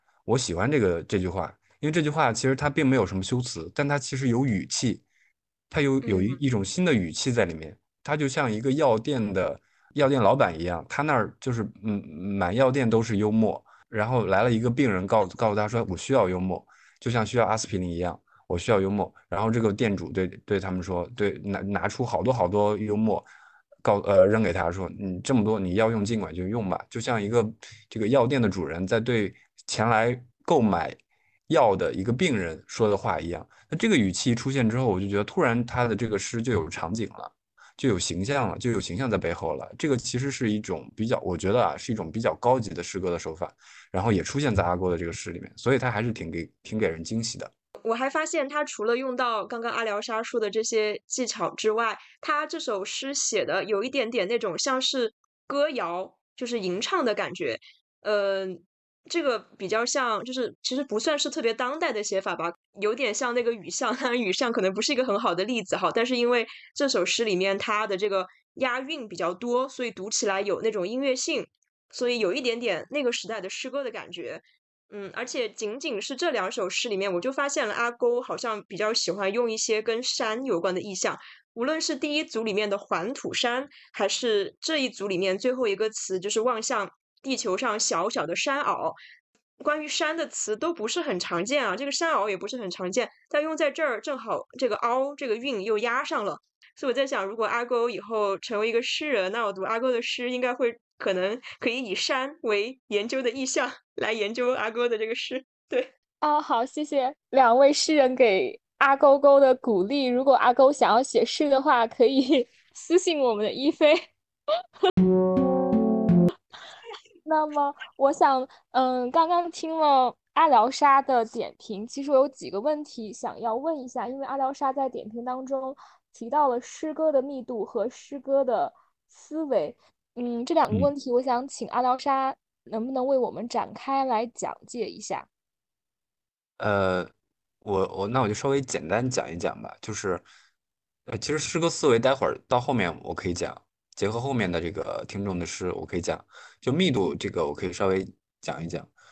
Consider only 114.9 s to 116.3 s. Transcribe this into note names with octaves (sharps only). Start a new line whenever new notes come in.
F#3
C4
A3
F3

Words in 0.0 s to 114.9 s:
我喜欢这个这句话。因为这句话其实它并没有什么修辞，但它其实有语气，它有有一一种新的语气在里面。它就像一个药店的药店老板一样，他那儿就是嗯满药店都是幽默。然后来了一个病人，告告诉他说我需要幽默，就像需要阿司匹林一样，我需要幽默。然后这个店主对对他们说，对拿拿出好多好多幽默，告呃扔给他说，你这么多你要用尽管就用吧。就像一个这个药店的主人在对前来购买。药的一个病人说的话一样，那这个语气出现之后，我就觉得突然他的这个诗就有场景了，就有形象了，就有形象在背后了。这个其实是一种比较，我觉得啊，是一种比较高级的诗歌的手法，然后也出现在阿郭的这个诗里面，所以他还是挺给挺给人惊喜的。我还发现他除了用到刚刚阿廖沙说的这些技巧之外，他这首诗写的有一点点那种像是歌谣，就是吟唱的感觉，嗯。这个比较像，就是其实不算是特别当代的写法吧，有点像那个雨巷。当然，雨巷可能不是一个很好的例子哈，但是因为这首诗里面它的这个押韵比较多，所以读起来有那种音乐性，所以有一点点那个时代的诗歌的感觉。嗯，而且仅仅是这两首诗里面，我就发现了阿勾好像比较喜欢用一些跟山有关的意象，无论是第一组里面的环土山，还是这一组里面最后一个词就是望向。地球上小小的山坳，关于山的词都不是很常见啊。这个山坳也不是很常见，但用在这儿正好这个凹这个韵又压上了。所以我在想，如果阿勾以后成为一个诗人，那我读阿勾的诗应该会可能可以以山为研究的意象来研究阿勾的这个诗。对，哦，好，谢谢两位诗人给阿勾勾的鼓励。如果阿勾想要写诗的话，可以 私信我们的一菲。